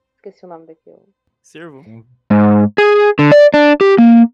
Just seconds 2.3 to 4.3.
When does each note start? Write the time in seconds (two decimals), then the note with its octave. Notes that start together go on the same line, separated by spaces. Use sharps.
2.31 G#2
2.78 G#4
3.19 D3
3.32 D5
3.54 D4
3.81 G4
3.98 A#3